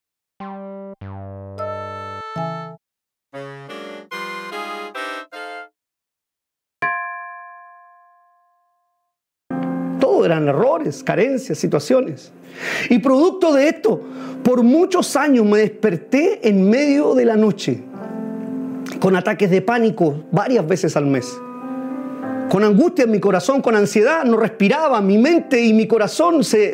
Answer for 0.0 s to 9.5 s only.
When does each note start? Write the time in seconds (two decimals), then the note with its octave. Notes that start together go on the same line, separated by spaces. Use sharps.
0.40 G3 G5 C6
1.01 G2
1.58 A4 D#5 E5 E6
2.36 C#3 E3 E5 G#5
3.34 C#3
3.68 F#3 G#3 A#3 C#4 D4
4.12 F3 G3 B4 C6
4.52 G3 G#3 D#4 F4 G#4
4.95 D4 D#4 G4 B4 C5 E5
5.33 D#4 A4 C5 F5
6.82 F5 C6 G#6 A6 D7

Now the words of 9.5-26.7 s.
Todo eran errores, carencias, situaciones. Y producto de esto, por muchos años me desperté en medio de la noche con ataques de pánico varias veces al mes. Con angustia en mi corazón, con ansiedad, no respiraba, mi mente y mi corazón se,